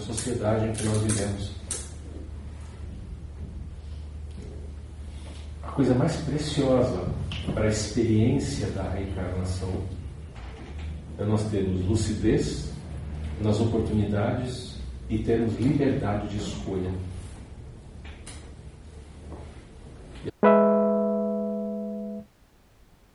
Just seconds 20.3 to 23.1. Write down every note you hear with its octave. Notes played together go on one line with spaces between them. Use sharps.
G#3 B4 E5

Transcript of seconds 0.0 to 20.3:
sociedade em que nós vivemos. A coisa mais preciosa para a experiência da reencarnação é nós termos lucidez nas oportunidades e termos liberdade de escolha. E